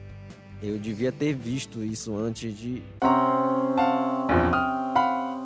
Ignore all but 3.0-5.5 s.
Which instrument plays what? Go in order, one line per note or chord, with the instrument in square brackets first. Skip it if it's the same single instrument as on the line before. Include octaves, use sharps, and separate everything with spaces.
[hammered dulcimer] C3 C4 C#4 [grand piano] F#5 A#5
[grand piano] F5 F#5 A5
A#1 E2 F3
[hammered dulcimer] G5 [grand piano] D#6 F6
[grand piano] F5 F#5 B5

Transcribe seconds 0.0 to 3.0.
Eu devia ter visto isso antes de,